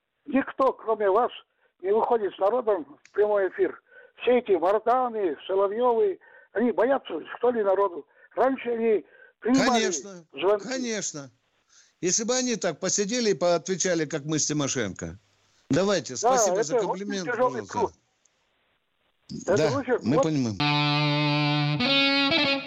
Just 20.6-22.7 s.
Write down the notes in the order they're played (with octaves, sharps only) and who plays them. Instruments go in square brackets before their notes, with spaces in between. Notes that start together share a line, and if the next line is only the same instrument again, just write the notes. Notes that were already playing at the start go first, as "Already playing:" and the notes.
Already playing: [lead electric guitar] D3
B3
C#4
E4
D4
C#4